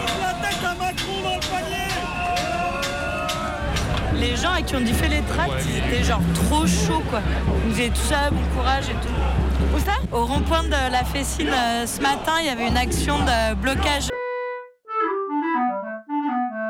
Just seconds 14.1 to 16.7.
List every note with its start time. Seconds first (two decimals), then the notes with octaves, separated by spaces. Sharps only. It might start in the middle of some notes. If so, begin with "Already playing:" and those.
Already playing: B4
14.88 A4
15.02 E4
15.08 G4
15.28 D4
15.42 E4
15.54 B3
15.69 G3
15.82 A3
16.09 D4
16.21 D4
16.28 B3
16.48 A3